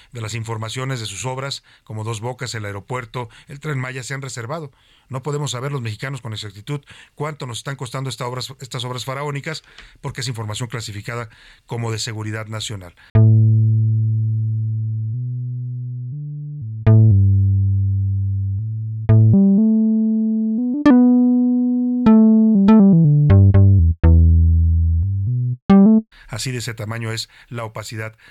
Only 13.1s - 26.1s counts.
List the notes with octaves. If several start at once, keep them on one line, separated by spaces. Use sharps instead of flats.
A2
B2
D3
A2
A2
G2
A2
A2
G3
A3
B3
D4
D4
B3
A3
G3
A3
G3
E3
D3
G2
G2
E2
E2
G2
B2
G3
A3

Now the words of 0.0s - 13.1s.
de las informaciones de sus obras, como Dos Bocas, el aeropuerto, el Tren Maya, se han reservado. No podemos saber los mexicanos con exactitud cuánto nos están costando estas obras, estas obras faraónicas, porque es información clasificada como de seguridad nacional.